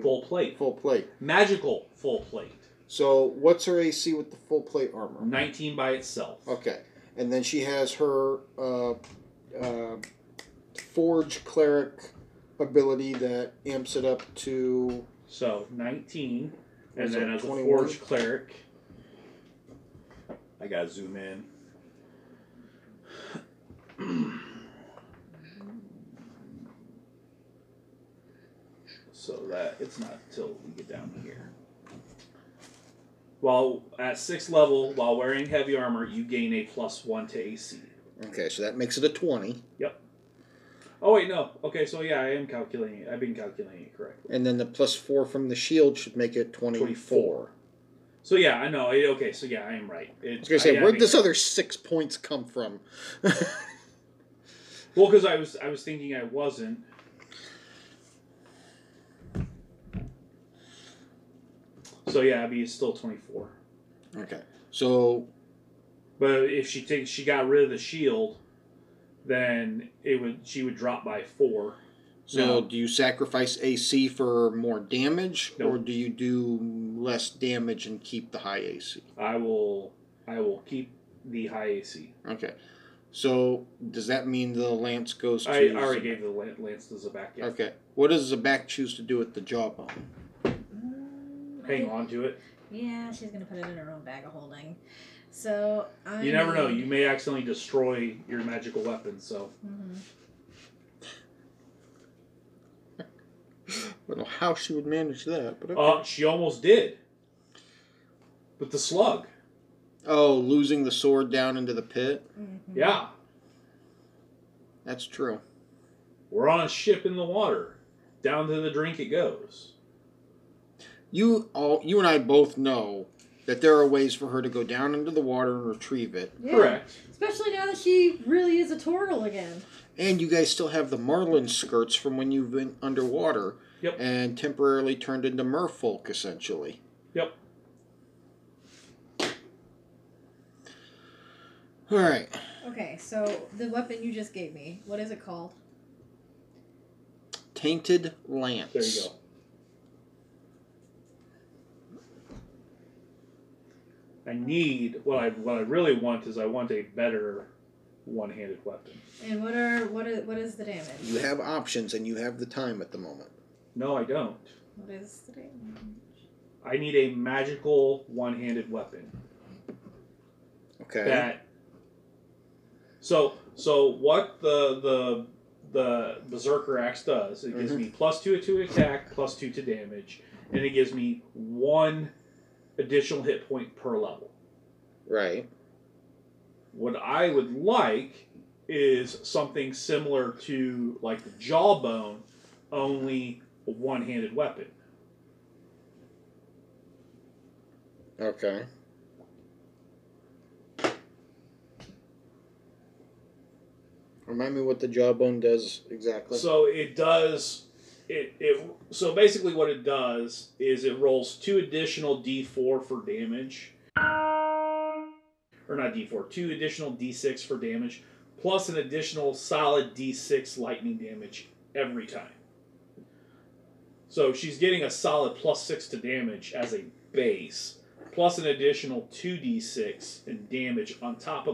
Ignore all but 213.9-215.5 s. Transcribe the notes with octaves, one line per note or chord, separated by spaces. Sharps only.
D#4 F6 F#6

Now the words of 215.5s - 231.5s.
or not D4, two additional D6 for damage plus an additional solid D6 lightning damage every time. So she's getting a solid plus 6 to damage as a base plus an additional 2d6 in damage on top of